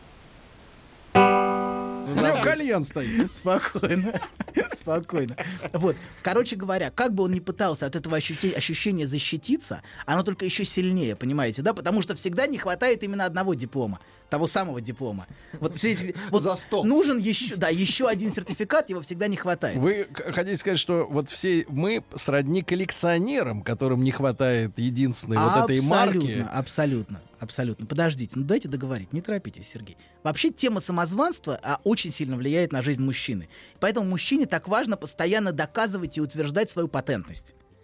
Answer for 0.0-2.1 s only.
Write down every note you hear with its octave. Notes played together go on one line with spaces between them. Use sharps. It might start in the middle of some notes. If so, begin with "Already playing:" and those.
G3 B3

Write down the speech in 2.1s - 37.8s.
вы У него кальян стоит. Спокойно. Спокойно. Вот. Короче говоря, как бы он ни пытался от этого ощущения защититься, оно только еще сильнее, понимаете, да? Потому что всегда не хватает именно одного диплома. Того самого диплома. Вот, все эти- вот нужен еще, да, еще один сертификат, его всегда не хватает. Вы хотите сказать, что вот все мы сродни коллекционерам, которым не хватает единственной вот этой марки? Абсолютно, абсолютно, абсолютно. Подождите, ну дайте договорить, не торопитесь, Сергей. Вообще тема самозванства а, очень сильно влияет на жизнь мужчины. Поэтому мужчине так важно постоянно доказывать и утверждать свою патентность.